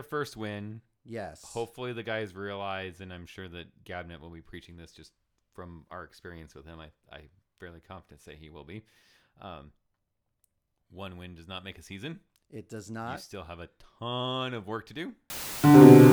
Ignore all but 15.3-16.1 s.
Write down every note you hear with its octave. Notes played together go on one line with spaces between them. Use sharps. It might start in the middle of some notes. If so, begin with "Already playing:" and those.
D3
C3
B2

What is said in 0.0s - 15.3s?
first win. yes. Hopefully, the guys realize, and I'm sure that Gabinet will be preaching this just from our experience with him. I, I'm fairly confident say he will be. Um, one win does not make a season. It does not. You still have a ton of work to do.